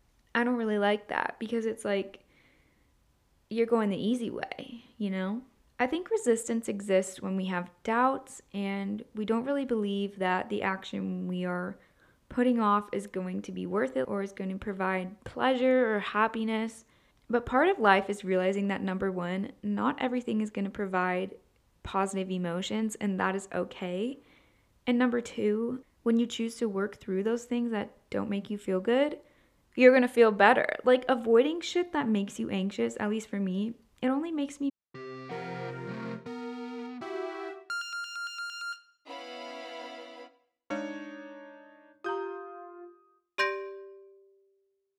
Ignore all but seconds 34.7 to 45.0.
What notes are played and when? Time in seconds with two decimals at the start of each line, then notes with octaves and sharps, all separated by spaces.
34.95 C3 G4
35.29 C3 F3 A#4 C5 F#5
35.87 F#3 A3
36.26 B3 A#4
37.01 E4 F#4 G4 E5
37.70 F6
39.07 B3 C#4 E4 B4 F5 B5
40.70 G#3 D4 D#4 C#5
42.04 F4 G4 A#5 D#6 G6
43.38 G4 D5 C6 G6 A#6 D7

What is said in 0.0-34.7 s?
I don't really like that because it's like you're going the easy way, you know? I think resistance exists when we have doubts and we don't really believe that the action we are putting off is going to be worth it or is going to provide pleasure or happiness. But part of life is realizing that number one, not everything is going to provide positive emotions, and that is okay. And number two, when you choose to work through those things that don't make you feel good, you're gonna feel better. Like avoiding shit that makes you anxious, at least for me, it only makes me